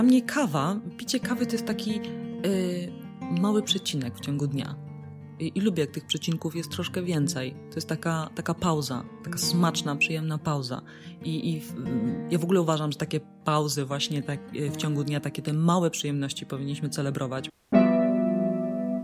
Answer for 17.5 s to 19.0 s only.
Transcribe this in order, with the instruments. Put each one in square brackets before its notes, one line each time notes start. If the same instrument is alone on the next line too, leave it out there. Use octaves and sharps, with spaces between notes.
[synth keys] F3 G3 B3 F#4 D5 E5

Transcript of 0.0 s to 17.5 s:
mnie kawa, picie kawy to jest taki yy, mały przecinek w ciągu dnia. I, I, lubię, jak tych przecinków jest troszkę więcej. To jest taka, taka pauza, taka smaczna, przyjemna pauza. I, i w, ja w ogóle uważam, że takie pauzy właśnie tak e, w ciągu dnia, takie te małe przyjemności powinniśmy celebrować,